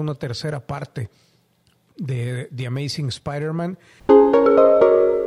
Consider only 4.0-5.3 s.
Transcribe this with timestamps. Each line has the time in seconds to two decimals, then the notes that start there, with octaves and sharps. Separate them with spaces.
4.09 C#4 G#4 C5
4.33 A#4 C#5
4.46 G#4
4.58 C5 D#5
4.81 F#4 A#4 C#5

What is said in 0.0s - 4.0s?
una tercera parte de The Amazing Spider-Man,